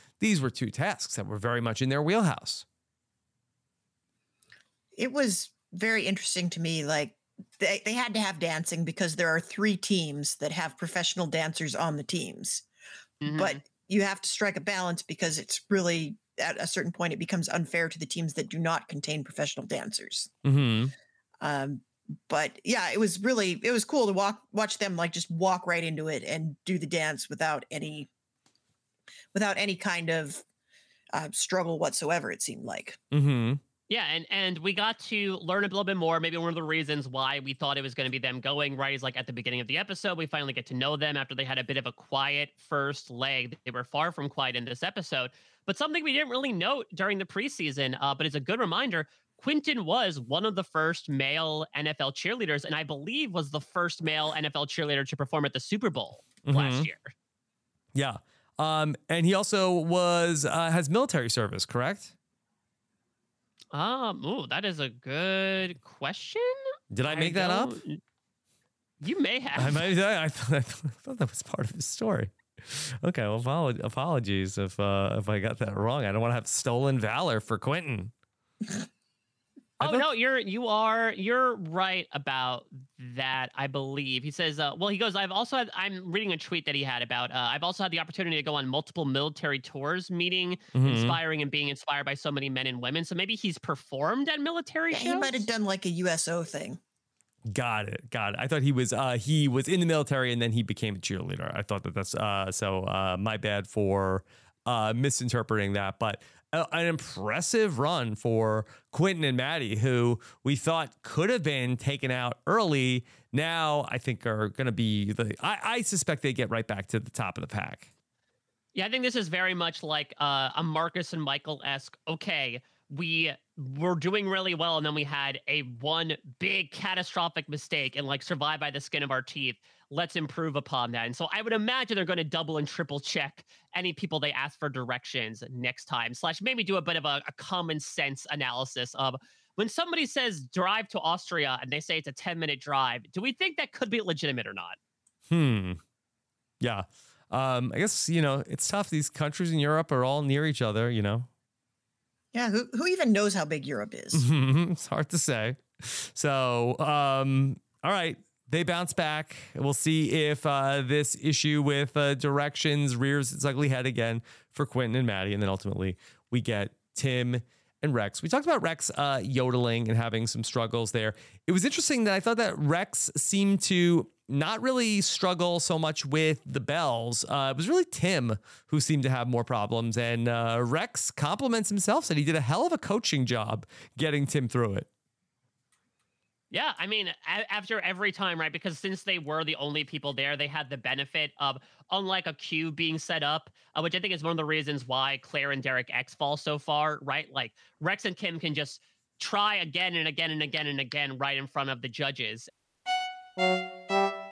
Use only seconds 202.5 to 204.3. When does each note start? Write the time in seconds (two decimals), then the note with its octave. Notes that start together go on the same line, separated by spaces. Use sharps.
202.87 F#5
203.38 F#3 F5
203.90 G3 E5